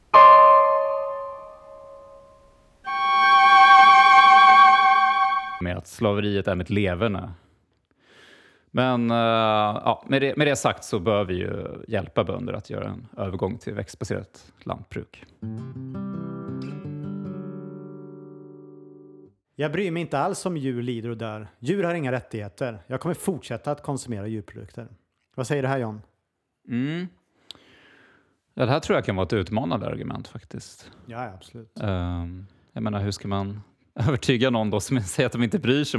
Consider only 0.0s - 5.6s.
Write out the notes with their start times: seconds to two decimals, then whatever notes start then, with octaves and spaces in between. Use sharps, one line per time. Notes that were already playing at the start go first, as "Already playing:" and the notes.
0.14 C#5 D#5 A5 C6 D6 D#6
2.90 G5 C#6